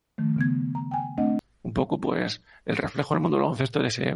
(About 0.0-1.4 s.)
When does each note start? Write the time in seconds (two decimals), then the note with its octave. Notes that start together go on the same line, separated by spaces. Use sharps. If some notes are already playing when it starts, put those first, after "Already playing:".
0.18 D#3 F3 A3
0.36 C#3 B3 G#6
0.75 A#5
0.91 G5 G#5
1.18 A3 C4 D4 D#5 F#5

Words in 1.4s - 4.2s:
Un poco, pues, el reflejo del mundo del baloncesto de ese